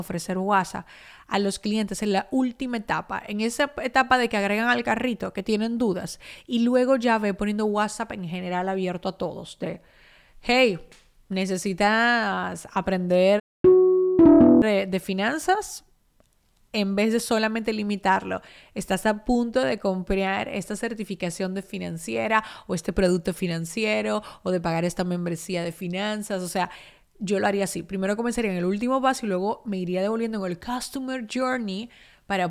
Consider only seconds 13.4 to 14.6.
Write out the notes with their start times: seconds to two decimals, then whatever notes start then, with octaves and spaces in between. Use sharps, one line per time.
13.64 F#4
14.19 E4
14.25 D4
14.40 B3